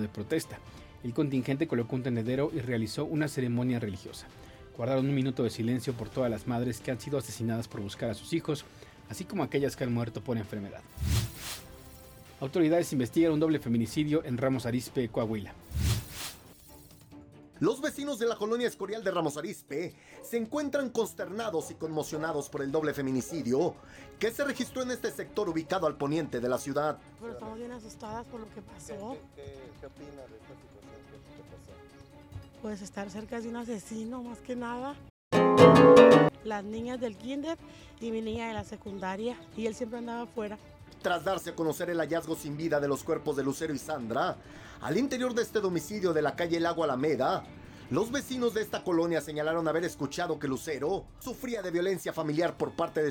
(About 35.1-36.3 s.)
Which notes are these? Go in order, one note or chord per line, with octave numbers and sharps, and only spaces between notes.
F3 G#3 C4
F#2 C3 E3 A3 D#4 C6
C#4 F4 G4 G#4
A#3 C#4 B4 D5 E5 A#5
D#3 D4 A4 F#5 A5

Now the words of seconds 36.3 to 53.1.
Las niñas del kinder y mi niña de la secundaria. Y él siempre andaba afuera. Tras darse a conocer el hallazgo sin vida de los cuerpos de Lucero y Sandra, al interior de este domicilio de la calle Lago Alameda, los vecinos de esta colonia señalaron haber escuchado que Lucero sufría de violencia familiar por parte de